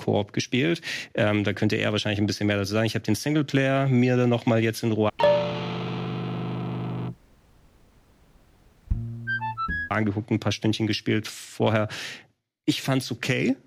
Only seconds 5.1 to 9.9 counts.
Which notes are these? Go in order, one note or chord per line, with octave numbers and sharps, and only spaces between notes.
B2 F3 A4 D5 A#5
A#2
G6
A5
E6
E2 G#6